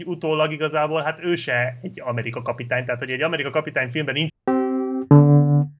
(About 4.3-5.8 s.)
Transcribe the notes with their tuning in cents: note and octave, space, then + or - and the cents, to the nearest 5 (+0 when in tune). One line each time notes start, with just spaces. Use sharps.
C4 +0 G4 -30
D3 -20 B3 +0